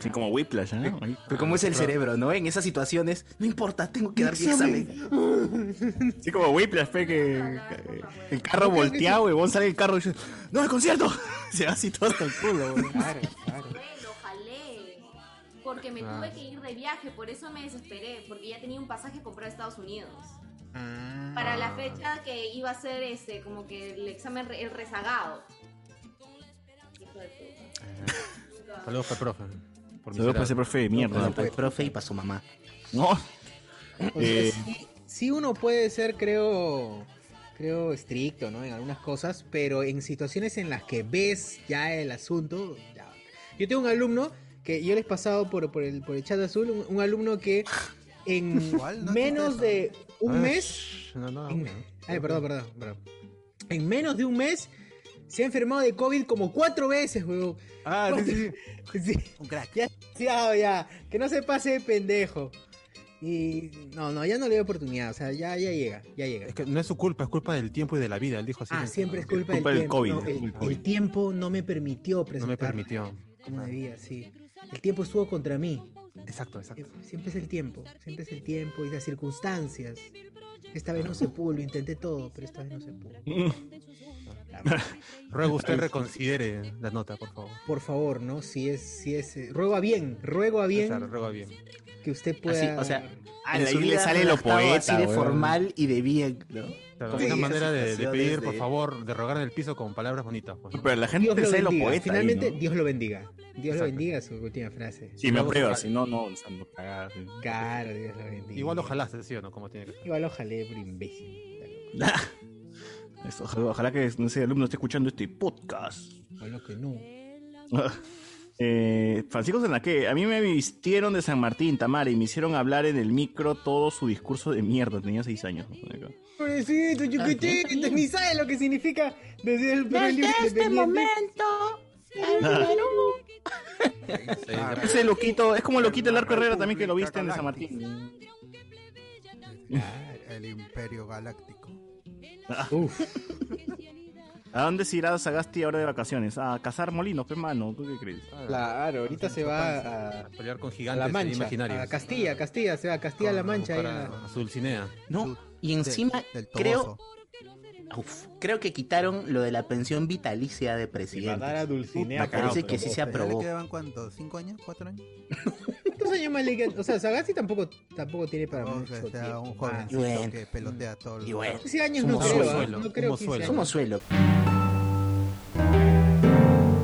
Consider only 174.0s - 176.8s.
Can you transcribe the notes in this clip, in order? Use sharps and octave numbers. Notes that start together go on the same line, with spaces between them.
G2 D#3 F#3 D4
A5 E6
E2 E3 D#4
E3 G4
F#2 B2 D3 A#3 C4 G4 A4